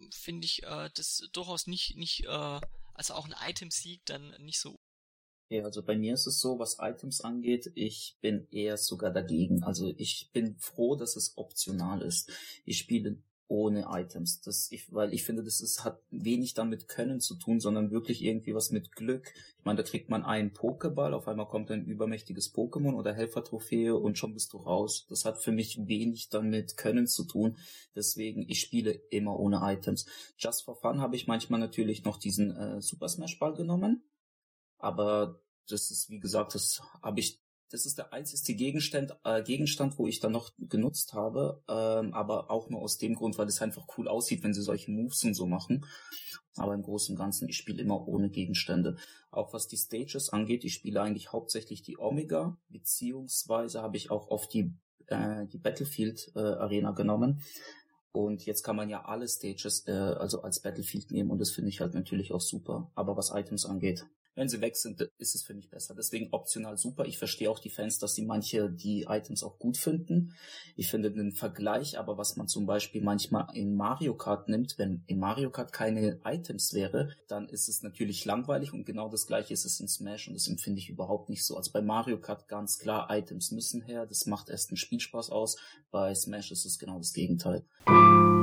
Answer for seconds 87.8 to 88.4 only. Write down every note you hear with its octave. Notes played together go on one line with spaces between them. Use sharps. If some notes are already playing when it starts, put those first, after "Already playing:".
G#2 F3 B5 D6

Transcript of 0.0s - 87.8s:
finde ich äh, das durchaus nicht, nicht äh, also auch ein Item-Sieg dann nicht so. Ja, also bei mir ist es so, was Items angeht, ich bin eher sogar dagegen. Also ich bin froh, dass es optional ist. Ich spiele ohne Items. Das ich, weil ich finde, das ist, hat wenig damit Können zu tun, sondern wirklich irgendwie was mit Glück. Ich meine, da kriegt man einen Pokéball, auf einmal kommt ein übermächtiges Pokémon oder Helfertrophäe und schon bist du raus. Das hat für mich wenig damit Können zu tun. Deswegen, ich spiele immer ohne Items. Just for Fun habe ich manchmal natürlich noch diesen äh, Super Smash Ball genommen. Aber das ist, wie gesagt, das habe ich das ist der einzige Gegenstand, äh, Gegenstand, wo ich dann noch genutzt habe, ähm, aber auch nur aus dem Grund, weil es einfach cool aussieht, wenn sie solche Moves und so machen. Aber im Großen und Ganzen, ich spiele immer ohne Gegenstände. Auch was die Stages angeht, ich spiele eigentlich hauptsächlich die Omega, beziehungsweise habe ich auch oft die, äh, die Battlefield äh, Arena genommen. Und jetzt kann man ja alle Stages äh, also als Battlefield nehmen und das finde ich halt natürlich auch super. Aber was Items angeht, wenn sie weg sind, ist es für mich besser. Deswegen optional super. Ich verstehe auch die Fans, dass sie manche die Items auch gut finden. Ich finde den Vergleich, aber was man zum Beispiel manchmal in Mario Kart nimmt, wenn in Mario Kart keine Items wäre, dann ist es natürlich langweilig und genau das gleiche ist es in Smash und das empfinde ich überhaupt nicht so. Also bei Mario Kart ganz klar, Items müssen her, das macht erst einen Spielspaß aus. Bei Smash ist es genau das Gegenteil.